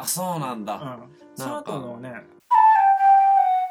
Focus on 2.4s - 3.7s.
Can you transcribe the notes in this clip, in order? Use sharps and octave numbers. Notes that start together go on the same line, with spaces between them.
B5
A5
G5
G5
G5
F#5